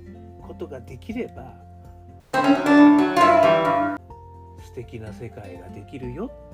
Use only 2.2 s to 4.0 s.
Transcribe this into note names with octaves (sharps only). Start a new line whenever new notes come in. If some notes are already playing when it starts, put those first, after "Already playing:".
A2 C4
C#4
F#3
D4
A2
F#3
F4
G2 E4
E3 G3
G2